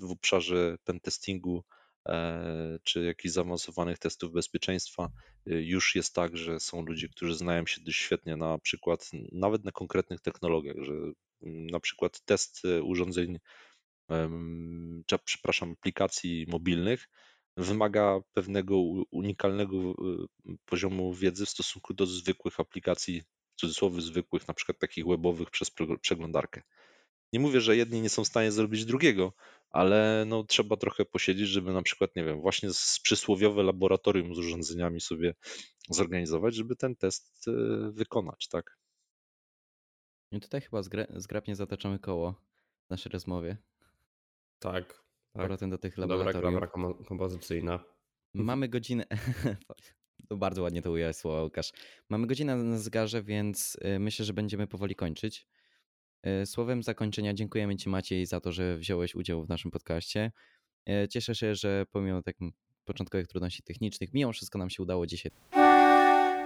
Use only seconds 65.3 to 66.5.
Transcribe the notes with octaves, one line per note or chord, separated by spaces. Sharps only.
D4 F#4 G5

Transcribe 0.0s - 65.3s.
w obszarze pentestingu czy jakichś zaawansowanych testów bezpieczeństwa. Już jest tak, że są ludzie, którzy znają się dość świetnie na przykład nawet na konkretnych technologiach, że na przykład test urządzeń czy, przepraszam, aplikacji mobilnych wymaga pewnego unikalnego poziomu wiedzy w stosunku do zwykłych aplikacji, w cudzysłowie zwykłych, na przykład takich webowych przez przeglądarkę. Nie mówię, że jedni nie są w stanie zrobić drugiego, ale no, trzeba trochę posiedzieć, żeby na przykład, nie wiem, właśnie z przysłowiowe laboratorium z urządzeniami sobie zorganizować, żeby ten test y, wykonać, tak? I tutaj chyba zgrabnie zataczamy koło w naszej rozmowie. Tak. tak. Powrotem do tych Dobra klamra kompozycyjna. Mamy godzinę. To bardzo ładnie to ująłeś słowa, Łukasz. Mamy godzinę na zegarze, więc y, myślę, że będziemy powoli kończyć. Y, słowem zakończenia dziękujemy Ci Maciej za to, że wziąłeś udział w naszym podcaście. Y, cieszę się, że pomimo tak początkowych trudności technicznych, mimo wszystko nam się udało dzisiaj